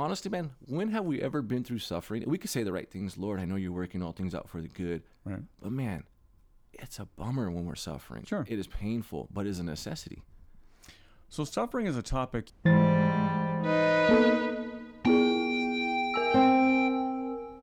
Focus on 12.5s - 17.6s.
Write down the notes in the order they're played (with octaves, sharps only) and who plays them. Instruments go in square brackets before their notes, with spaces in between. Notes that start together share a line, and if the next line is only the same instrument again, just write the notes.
[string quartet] G#2 G3 [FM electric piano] E3 C5 A6
[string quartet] D#4 B4 D#5
[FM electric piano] A#3 B3 A4
[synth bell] B3 E4 G#4 [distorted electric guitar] G5
[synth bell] A#4 G#5 E6
[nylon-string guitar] C4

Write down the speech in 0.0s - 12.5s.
honestly, man, when have we ever been through suffering? We could say the right things, Lord. I know you're working all things out for the good. Right. But man, it's a bummer when we're suffering. Sure. It is painful, but is a necessity. So suffering is a topic.